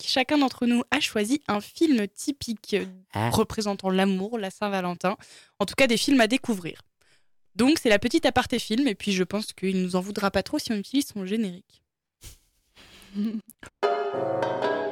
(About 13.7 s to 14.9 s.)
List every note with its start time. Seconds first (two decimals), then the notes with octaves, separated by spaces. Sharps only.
13.83 G#4 D5 F5
14.13 A2 C3 F#3
14.42 D#4
14.62 G2 G#3 E4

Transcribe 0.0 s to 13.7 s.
Chacun d'entre nous a choisi un film typique Ah. représentant l'amour, la Saint-Valentin. En tout cas, des films à découvrir. Donc, c'est la petite aparté film. Et puis, je pense qu'il nous en voudra pas trop si on utilise son générique.